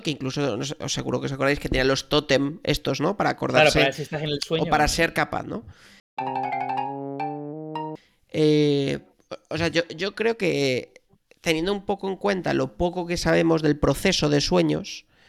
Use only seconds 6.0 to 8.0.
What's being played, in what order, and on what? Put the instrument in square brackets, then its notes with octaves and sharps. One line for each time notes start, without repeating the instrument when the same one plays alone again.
[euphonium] C3 [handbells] G5 A5
[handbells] G#5 A#5
G5 A5
F#5 G#5
[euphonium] C3 [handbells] F5 G5
[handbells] F#5 G#5
G5 A5
G#5 A#5
[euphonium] C#3
[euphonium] D3 [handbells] G5 A5
[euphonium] D#3
[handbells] A#5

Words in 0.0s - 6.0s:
Que incluso os seguro que os acordáis que tenían los totem estos, ¿no? Para acordarse. Claro, para si estás en el sueño. O para ser capaz, ¿no?